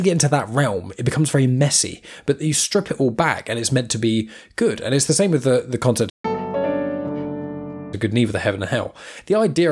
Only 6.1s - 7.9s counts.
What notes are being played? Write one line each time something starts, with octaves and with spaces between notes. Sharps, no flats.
G1 G2 F#3 B3 A4
A4
C#4 C#5
D4 D5
F#1 F#2 D3 A3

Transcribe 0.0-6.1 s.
get into that realm, it becomes very messy. But you strip it all back and it's meant to be good. And it's the same with the, the concept